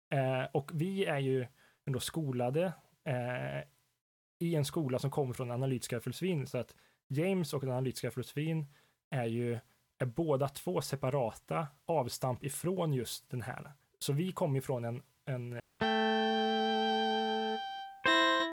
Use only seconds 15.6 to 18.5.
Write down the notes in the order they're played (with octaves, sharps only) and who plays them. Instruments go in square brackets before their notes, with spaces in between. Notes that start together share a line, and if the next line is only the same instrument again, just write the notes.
[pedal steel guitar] A3 [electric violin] G5
[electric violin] E4 A#6 [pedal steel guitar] C5